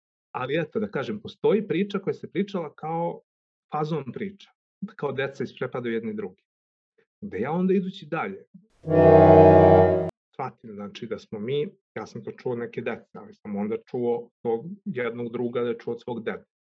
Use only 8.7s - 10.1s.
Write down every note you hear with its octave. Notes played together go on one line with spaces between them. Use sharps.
F#2 D#3 E3